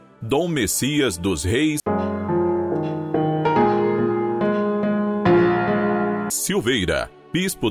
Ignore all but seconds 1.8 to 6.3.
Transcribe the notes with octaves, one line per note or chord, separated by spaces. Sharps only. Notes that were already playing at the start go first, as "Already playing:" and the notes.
F#2 G#3 G#4
F3
D#3
D#3
A#4
A#2 G#3 G#4
A#2
G#3
G#3
A#1 F4
G#3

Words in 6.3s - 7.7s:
Silveira, Bispo